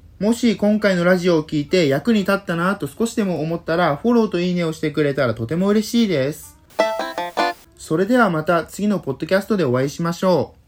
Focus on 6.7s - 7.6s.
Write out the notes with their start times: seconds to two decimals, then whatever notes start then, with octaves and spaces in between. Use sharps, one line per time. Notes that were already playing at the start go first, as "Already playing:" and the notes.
6.79 A3 E5
6.99 C4 E4
7.18 F3
7.37 B3 D4 F4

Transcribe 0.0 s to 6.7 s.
もし今回のラジオを聞いて役に立ったなと少しでも思ったらフォローといいねをしてくれたらとても嬉しいです。